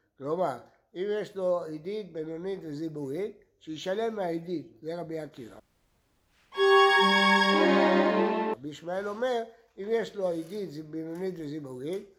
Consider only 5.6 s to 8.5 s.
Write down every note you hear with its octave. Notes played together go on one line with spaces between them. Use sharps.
G4 A#5 C#6 G#6
G3
C#4 D#4 F4
A3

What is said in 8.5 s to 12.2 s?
רבי ישמעאל אומר, אם יש לו עידית בינונית וזיבורית,